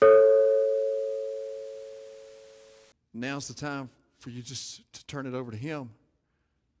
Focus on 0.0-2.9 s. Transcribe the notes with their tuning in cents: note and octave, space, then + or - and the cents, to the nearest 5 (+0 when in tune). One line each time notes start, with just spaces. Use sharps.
A4 +0 C#5 -20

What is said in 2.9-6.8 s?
now's the time for you just to turn it over to Him.